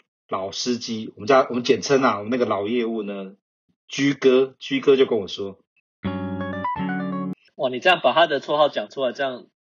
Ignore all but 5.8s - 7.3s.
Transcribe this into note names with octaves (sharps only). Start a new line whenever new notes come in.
G2 F#3 C#4
C#5
D5
B5
E2 D3 F#3 C#4 A5
F#5
D5
C#5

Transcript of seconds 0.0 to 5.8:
老司机，我们家我们简称啊，我们那个老业务呢，居哥，居哥就跟我说